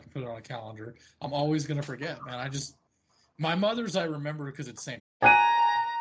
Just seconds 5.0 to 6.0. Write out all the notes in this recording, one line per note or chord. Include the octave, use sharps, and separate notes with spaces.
G#5 A#5 F#6 D#7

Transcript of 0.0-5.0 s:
can put it on a calendar. I'm always gonna forget, man. I just my mother's I remember because it's St.